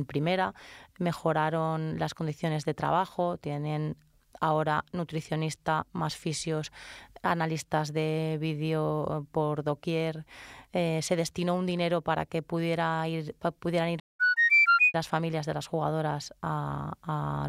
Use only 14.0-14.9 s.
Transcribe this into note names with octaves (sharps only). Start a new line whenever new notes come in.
F#6
A#6
D7
F6
D#7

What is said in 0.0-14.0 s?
primera, mejoraron las condiciones de trabajo, tienen ahora nutricionista, más fisios, analistas de vídeo por doquier. Eh, se destinó un dinero para que pudieran ir